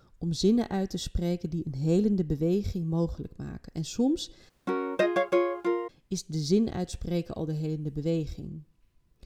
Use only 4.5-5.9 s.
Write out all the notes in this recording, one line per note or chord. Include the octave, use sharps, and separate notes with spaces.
C#4 F#4 A#4
F4 G#4 C5 D#5
C#5 F5
F4 G#4 C#5
F4 A#4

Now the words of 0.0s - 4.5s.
om zinnen uit te spreken die een helende beweging mogelijk maken. En soms